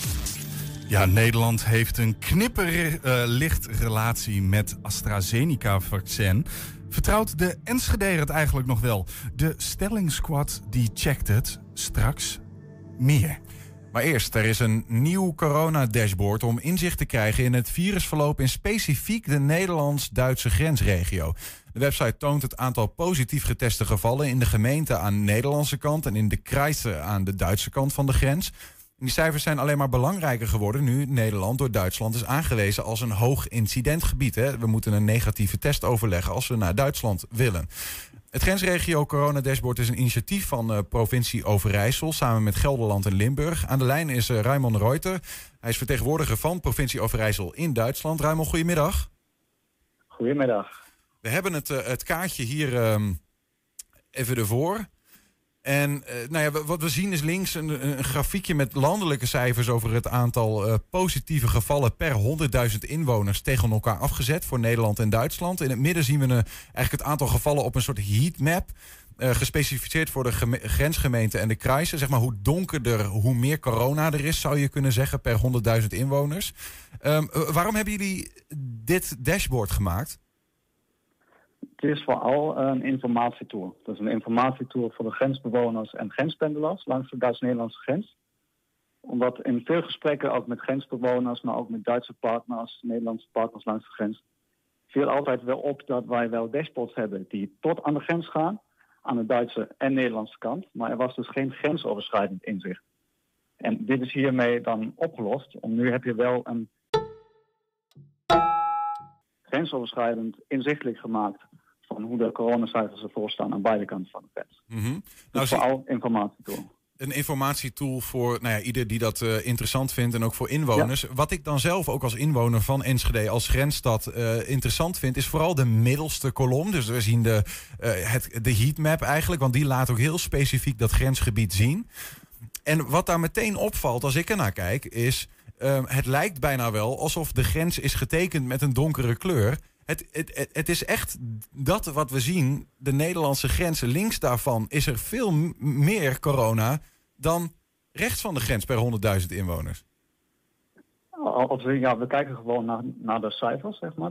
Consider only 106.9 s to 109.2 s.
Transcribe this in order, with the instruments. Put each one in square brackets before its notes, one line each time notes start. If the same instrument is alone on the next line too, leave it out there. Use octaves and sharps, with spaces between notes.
[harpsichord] A4
[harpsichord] E3 F4 [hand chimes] G#5 E6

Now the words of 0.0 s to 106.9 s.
Ja, Nederland heeft een knipperlicht uh, relatie met AstraZeneca-vaccin. Vertrouwt de Enschede het eigenlijk nog wel? De stellingsquad die checkt het. Straks meer. Maar eerst, er is een nieuw corona-dashboard om inzicht te krijgen in het virusverloop in specifiek de Nederlands-Duitse grensregio. De website toont het aantal positief geteste gevallen in de gemeente aan de Nederlandse kant en in de krijsen aan de Duitse kant van de grens die cijfers zijn alleen maar belangrijker geworden nu Nederland door Duitsland is aangewezen als een hoog incidentgebied. Hè. We moeten een negatieve test overleggen als we naar Duitsland willen. Het grensregio Corona Dashboard is een initiatief van uh, provincie Overijssel samen met Gelderland en Limburg. Aan de lijn is uh, Raymond Reuter. Hij is vertegenwoordiger van provincie Overijssel in Duitsland. Raymond, goedemiddag. Goedemiddag. We hebben het, uh, het kaartje hier uh, even ervoor. En uh, nou ja, wat we zien is links een, grafiekje met landelijke cijfers over het aantal uh, positieve gevallen per 100.000 inwoners tegen elkaar afgezet voor Nederland en Duitsland. In het midden zien we eigenlijk het aantal gevallen op een soort heatmap. Uh, gespecificeerd voor de grensgemeenten en de kruisen. Zeg maar hoe donkerder, hoe meer corona er is, zou je kunnen zeggen, per 100.000 inwoners. Um, waarom hebben jullie dit dashboard gemaakt? Is vooral een informatietour. Dat is een informatietour voor de grensbewoners en grenspendelaars langs de Duits-Nederlandse grens. Omdat in veel gesprekken, ook met grensbewoners, maar ook met Duitse partners, Nederlandse partners langs de grens, viel altijd wel op dat wij wel dashboards hebben die tot aan de grens gaan, aan de Duitse en Nederlandse kant. Maar er was dus geen grensoverschrijdend inzicht. En dit is hiermee dan opgelost. Om nu heb je wel een